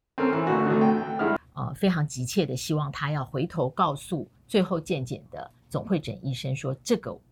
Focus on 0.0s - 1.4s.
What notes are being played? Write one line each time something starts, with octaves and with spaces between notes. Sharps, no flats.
C4 C#4 A4 A#4
E3
A#1 D3 A3 F#4
D2 A3
G5
G2 G#3 E4 F#5 F6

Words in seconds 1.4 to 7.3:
呃，非常急切的希望他要回头告诉最后见检的总会诊医生说，这个